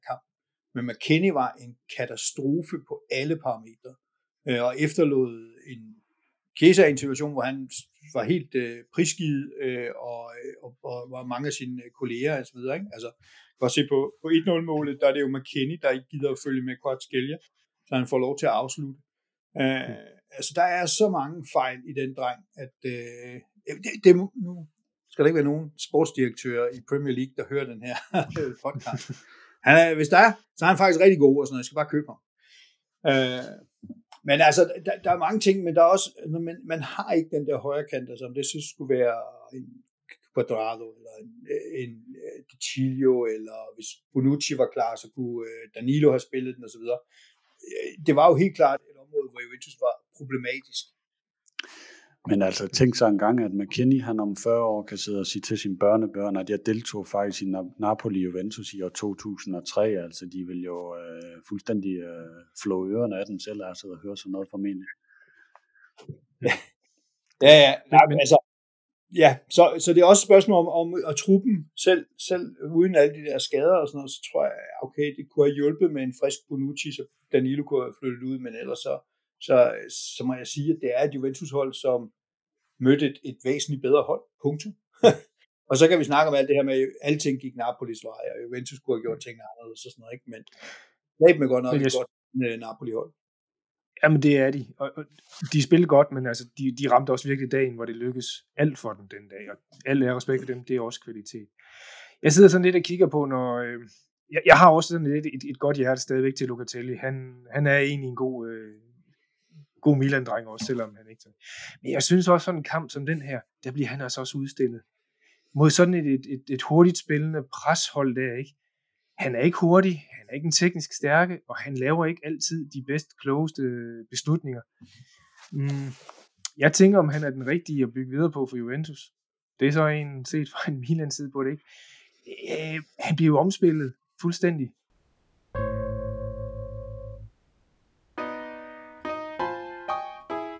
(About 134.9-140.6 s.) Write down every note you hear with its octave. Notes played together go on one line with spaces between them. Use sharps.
G#1 A2 C5 C#5
B3 D#4 D5 D#5
D#4 D#5
F4 C5 G#5 A5 B5
D#5 G5 G#5 C#6 D#6
E4 G#4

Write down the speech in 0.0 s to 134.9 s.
kamp. Men McKinney var en katastrofe på alle parametre, øh, og efterlod en Kesa er en situation, hvor han var helt øh, prisgivet, øh, og, og, og, var mange af sine kolleger og så videre. Ikke? Altså, kan se på, på 1-0-målet, der er det jo McKenny, der ikke gider at følge med Kvartskælja, så han får lov til at afslutte. Øh, altså, der er så mange fejl i den dreng, at øh, det, det, nu skal der ikke være nogen sportsdirektører i Premier League, der hører den her podcast. Han er, hvis der er, så er han faktisk rigtig god og sådan noget. Jeg skal bare købe ham. Øh, men altså, der, der er mange ting, men der er også, man, man har ikke den der højre kant, altså om det synes skulle være en Quadrado, eller en, en øh, uh, Chilio, eller hvis Bonucci var klar, så kunne øh, Danilo have spillet den, osv. Øh, det var jo helt klart et område, hvor Juventus var problematisk. Men altså, tænk så en gang, at McKinney, han om 40 år kan sidde og sige til sine børnebørn, at jeg deltog faktisk i Napoli Juventus i år 2003. Altså, de vil jo øh, fuldstændig øh, flå ørerne af dem selv, altså at høre sådan noget formentlig. Ja, ja. Nej, men, altså, ja så, så det er også et spørgsmål om, om at truppen selv, selv uden alle de der skader og sådan noget, så tror jeg, okay, det kunne have hjulpet med en frisk Bonucci, så Danilo kunne have flyttet ud, men ellers så, så, så må jeg sige, at det er et Juventus-hold, som mødte et, et væsentligt bedre hold. Punktum. og så kan vi snakke om alt det her med, at alting gik Napolis vej, og Juventus kunne have gjort ting anderledes og sådan noget, ikke? men Laben er godt nok et godt uh, Napoli-hold. Jamen det er de, og, og de spillede godt, men altså, de, de ramte også virkelig dagen, hvor det lykkedes alt for dem den dag, og alt er respekt for dem, det er også kvalitet. Jeg sidder sådan lidt og kigger på, når, øh, jeg, jeg har også sådan lidt et, et godt hjerte stadigvæk til Locatelli. Han, han er egentlig en god, øh, god Milan-dreng også, selvom han ikke Men jeg synes også, sådan en kamp som den her, der bliver han altså også udstillet. Mod sådan et, et, et, et hurtigt spillende preshold der, ikke? Han er ikke hurtig, han er ikke en teknisk stærke, og han laver ikke altid de bedst klogeste beslutninger. Mm. Jeg tænker, om han er den rigtige at bygge videre på for Juventus. Det er så en set fra en Milan side på det, ikke? Øh, han bliver jo omspillet fuldstændig.